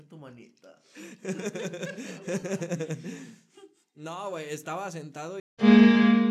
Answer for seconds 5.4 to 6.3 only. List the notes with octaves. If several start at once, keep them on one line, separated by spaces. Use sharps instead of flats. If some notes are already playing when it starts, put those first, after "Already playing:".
G#3 A#3